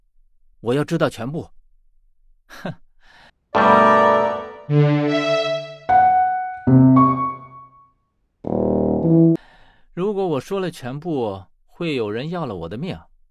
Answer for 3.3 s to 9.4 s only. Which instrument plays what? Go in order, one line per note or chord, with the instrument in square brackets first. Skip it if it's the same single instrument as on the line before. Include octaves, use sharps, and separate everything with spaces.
[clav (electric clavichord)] G2 B2 G3 [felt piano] A3 A4 [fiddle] B3 A#4 [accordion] D5
[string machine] D3
E5
[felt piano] F#5
C3
C#6
[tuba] D#1
E3